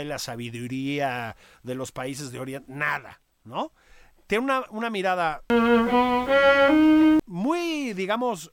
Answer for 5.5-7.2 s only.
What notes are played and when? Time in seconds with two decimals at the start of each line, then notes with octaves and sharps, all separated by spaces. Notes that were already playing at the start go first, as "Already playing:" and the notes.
Already playing: A#3
5.90 B3
6.29 C#4
6.68 D#4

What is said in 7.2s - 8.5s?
muy, digamos,